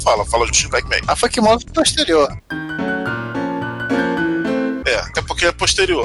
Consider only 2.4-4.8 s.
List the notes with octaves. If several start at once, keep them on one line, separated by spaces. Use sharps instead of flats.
D#3 G6
F#6
F#3 A3 C#4
F#6
A#2 F6
F3 A#3 C#4
A#2 F#6
F#6
F3 A#3 C#4
G6
E3 F#6
A3 C4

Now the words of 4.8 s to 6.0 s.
É, até porque é posterior.